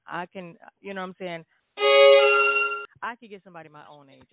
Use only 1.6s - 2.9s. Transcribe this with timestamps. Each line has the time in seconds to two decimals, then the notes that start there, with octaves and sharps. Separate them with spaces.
1.80 G#4 C#5
2.21 F6